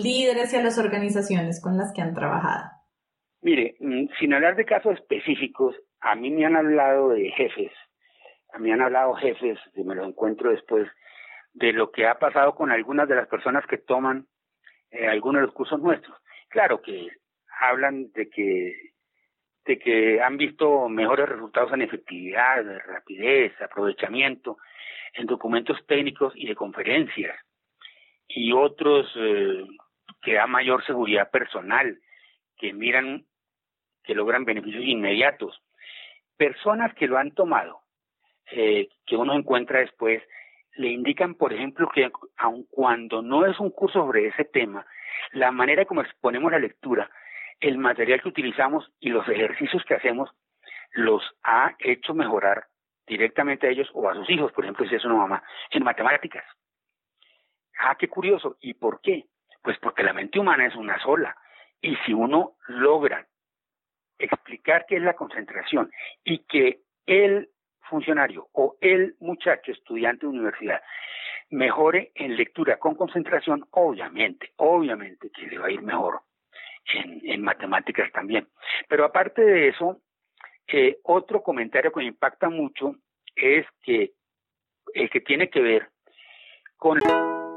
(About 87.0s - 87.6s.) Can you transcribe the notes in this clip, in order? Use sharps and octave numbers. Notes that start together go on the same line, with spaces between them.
E4 G#4 B4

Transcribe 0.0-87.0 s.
líderes y a las organizaciones con las que han trabajado. Mire, mm, sin hablar de casos específicos, a mí me han hablado de jefes, a mí me han hablado jefes, y me lo encuentro después, de lo que ha pasado con algunas de las personas que toman eh, algunos de los cursos nuestros. Claro que hablan de que de que han visto mejores resultados en efectividad, rapidez, aprovechamiento en documentos técnicos y de conferencias, y otros eh, que da mayor seguridad personal, que miran, que logran beneficios inmediatos. Personas que lo han tomado, eh, que uno encuentra después, le indican, por ejemplo, que aun cuando no es un curso sobre ese tema, la manera como exponemos la lectura el material que utilizamos y los ejercicios que hacemos los ha hecho mejorar directamente a ellos o a sus hijos, por ejemplo, si es una mamá, en matemáticas. Ah, qué curioso. ¿Y por qué? Pues porque la mente humana es una sola. Y si uno logra explicar qué es la concentración y que el funcionario o el muchacho estudiante de universidad mejore en lectura con concentración, obviamente, obviamente que le va a ir mejor en, matemáticas también. Pero aparte de eso, eh, otro comentario que me impacta mucho es que el que tiene que ver con